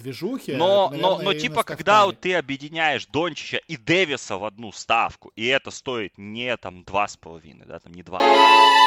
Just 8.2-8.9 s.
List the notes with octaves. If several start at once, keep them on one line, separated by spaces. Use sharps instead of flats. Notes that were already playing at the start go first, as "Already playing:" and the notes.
Already playing: A3 C#4 F4 G#4
A5 B5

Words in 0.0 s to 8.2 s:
движухе. Но, это, наверное, но, но типа, когда вот ты объединяешь Дончича и Дэвиса в одну ставку, и это стоит не там 2,5, да, там не 2,